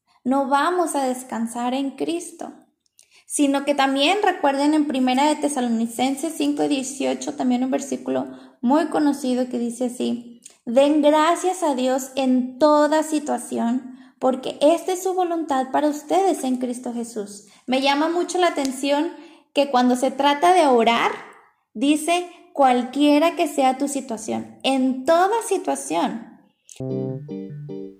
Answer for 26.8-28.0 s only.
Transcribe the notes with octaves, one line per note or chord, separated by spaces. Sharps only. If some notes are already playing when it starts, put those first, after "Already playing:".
Already playing: C3
G3 D4 G4 A#4
D3
G3 D4 G4 A#4
D3
G3 D4 G4 A#4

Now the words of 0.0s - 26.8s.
no vamos a descansar en Cristo, sino que también recuerden en Primera de Tesalonicenses 5:18 también un versículo muy conocido que dice así: Den gracias a Dios en toda situación, porque esta es su voluntad para ustedes en Cristo Jesús. Me llama mucho la atención que cuando se trata de orar, dice cualquiera que sea tu situación, en toda situación